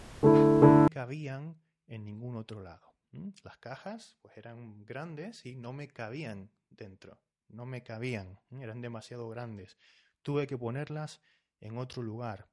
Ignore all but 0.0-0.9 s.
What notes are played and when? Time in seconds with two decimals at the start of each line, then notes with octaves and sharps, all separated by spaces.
0.23 D3 A3 E4
0.62 D3 A3 E4